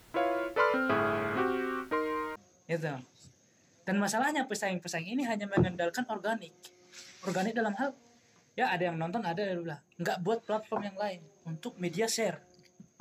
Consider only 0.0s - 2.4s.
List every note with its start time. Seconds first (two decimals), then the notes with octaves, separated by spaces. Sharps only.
0.14 E4 F4 B4 C#5 F5
0.56 A4 B4 D5 B5 C6 F6
0.74 C4
0.89 G1 A2 G#4 E5
1.36 C4 F#4 G4
1.91 D#4 A#4 C6